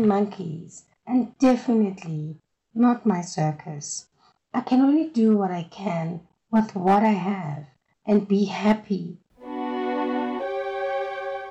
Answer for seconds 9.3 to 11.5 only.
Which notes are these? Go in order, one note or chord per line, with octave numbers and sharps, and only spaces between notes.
B3 D4 F#4
G4 C#5 G5